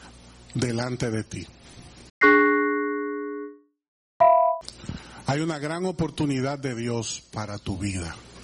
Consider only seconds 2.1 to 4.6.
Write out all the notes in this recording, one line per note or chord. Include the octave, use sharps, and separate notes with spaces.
D4 G#4 C#6 F#6 A#6 C7
E5 F5 B5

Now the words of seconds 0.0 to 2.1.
delante de ti.